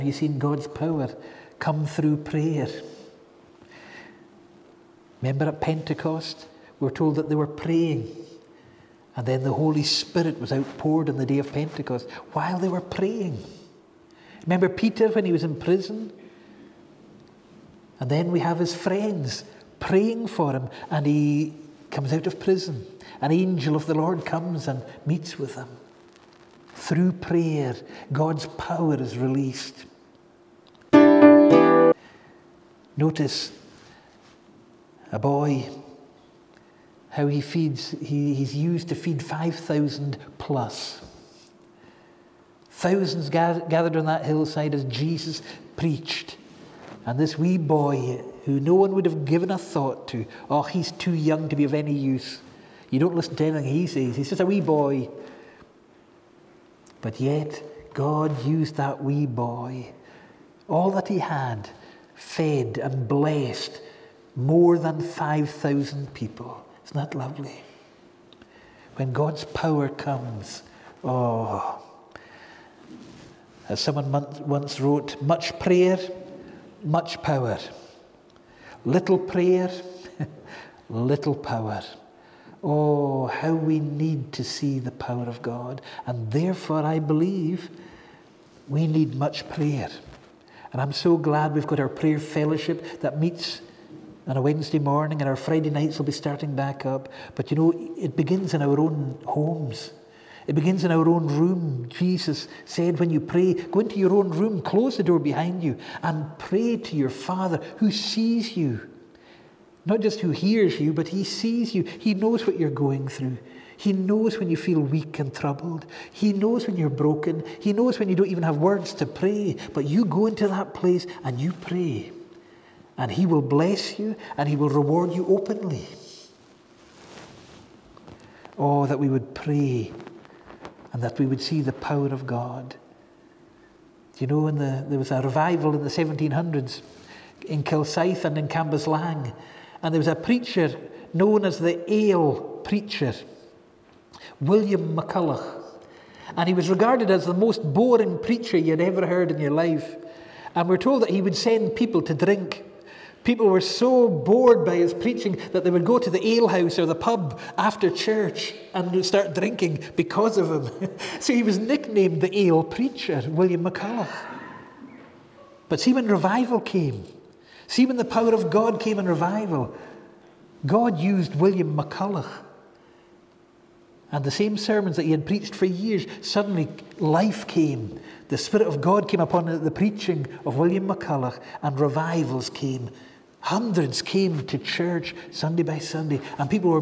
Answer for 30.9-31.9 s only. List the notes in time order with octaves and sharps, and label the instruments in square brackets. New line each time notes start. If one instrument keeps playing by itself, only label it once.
[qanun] G3 E4 A4 [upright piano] D4
[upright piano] D4
[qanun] E3 B3 G4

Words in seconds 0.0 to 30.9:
you seen God's power come through prayer? Remember at Pentecost, we we're told that they were praying. And then the Holy Spirit was outpoured on the day of Pentecost while they were praying. Remember Peter when he was in prison? And then we have his friends praying for him, and he comes out of prison. An angel of the Lord comes and meets with him. through prayer, God's power is released.